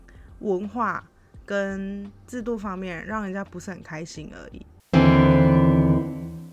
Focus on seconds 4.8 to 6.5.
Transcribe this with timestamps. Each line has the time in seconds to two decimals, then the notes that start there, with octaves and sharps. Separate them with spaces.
4.93 D#2 D3 E3 B3 C4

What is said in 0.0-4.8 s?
文化跟制度方面让人家不是很开心而已。